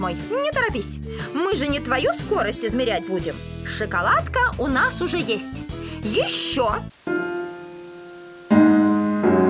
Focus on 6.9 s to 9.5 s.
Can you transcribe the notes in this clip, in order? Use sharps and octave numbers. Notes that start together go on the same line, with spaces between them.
F3 F4
G#2 G#3
F#2 F#3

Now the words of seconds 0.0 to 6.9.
мой, не торопись. Мы же не твою скорость измерять будем. Шоколадка у нас уже есть. Еще